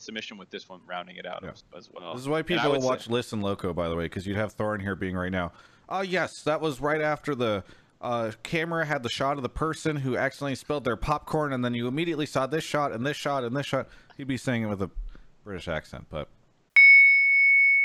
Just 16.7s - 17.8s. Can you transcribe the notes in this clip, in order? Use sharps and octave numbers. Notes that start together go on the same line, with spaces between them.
C#7